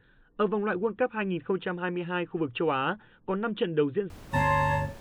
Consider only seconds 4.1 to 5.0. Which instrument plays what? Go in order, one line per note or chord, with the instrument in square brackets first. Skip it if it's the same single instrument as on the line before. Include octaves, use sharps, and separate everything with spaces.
[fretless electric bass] G1 D2 C4 [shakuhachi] C#5 [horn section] A5 A#5 C6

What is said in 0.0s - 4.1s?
Ở vòng loại World Cup 2022 khu vực châu Á, có 5 trận đấu diễn